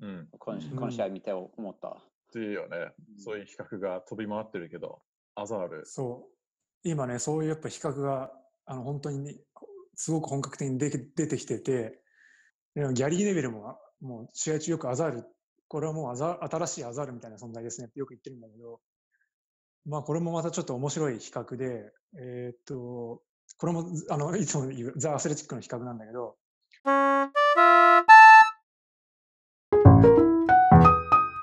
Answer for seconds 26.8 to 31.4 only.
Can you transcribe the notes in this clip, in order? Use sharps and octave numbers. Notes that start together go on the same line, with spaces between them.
C#4
D5
F4 E5
A5 E6
G#4
A1
A#4
E4
F#5
E2
D#6
D#6